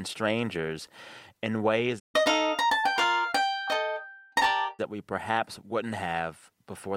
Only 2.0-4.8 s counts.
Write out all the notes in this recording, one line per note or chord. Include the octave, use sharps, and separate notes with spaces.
D#5
D#4 A4 D#5 F5
A#5
A5
G5
F4 A#4 D5 F5
G5
A4 D#5
A#5
G4 A#4 D5 A5